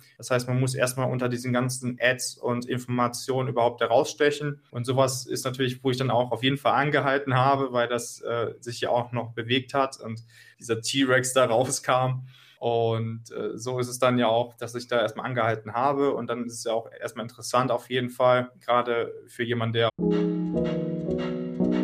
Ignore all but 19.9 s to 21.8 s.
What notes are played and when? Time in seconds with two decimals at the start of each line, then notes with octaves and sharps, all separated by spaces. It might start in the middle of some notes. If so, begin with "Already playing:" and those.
19.99 F3 G#3 D#4 G#4
20.53 D#3 A#3 F4 B4 D#5
21.06 B3 F#4 C#5
21.59 F#3 B3 D#4 G#4 D#5